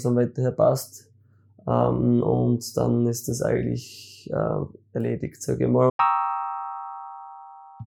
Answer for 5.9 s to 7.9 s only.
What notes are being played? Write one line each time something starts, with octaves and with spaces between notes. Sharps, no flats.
G5 A#5 C#6 D#6 E6